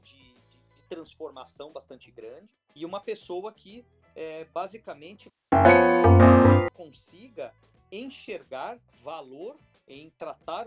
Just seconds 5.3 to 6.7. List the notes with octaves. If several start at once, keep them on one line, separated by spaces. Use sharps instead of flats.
F#1 G5
F3 B3 C#5 C#7
F#2 A#3
F2 A#2 C5 D#5
G2 B4 F5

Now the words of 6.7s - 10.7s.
consiga enxergar valor em tratar